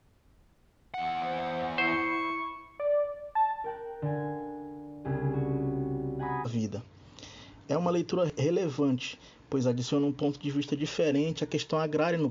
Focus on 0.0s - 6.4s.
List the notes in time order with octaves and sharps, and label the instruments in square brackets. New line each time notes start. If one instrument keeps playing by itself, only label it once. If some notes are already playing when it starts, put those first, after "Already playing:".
[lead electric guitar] E2 F#5
[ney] C5
[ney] E4 [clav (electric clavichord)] C5 [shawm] C#6
[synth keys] D5
A5
[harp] A#4 G5 F#6
D3 G#5
C2 C#3 G#4
F#4
F#5 G#5 A#5 B5 D#6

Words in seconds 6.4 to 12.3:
vida. É uma leitura relevante, pois adiciona um ponto de vista diferente à questão agrária no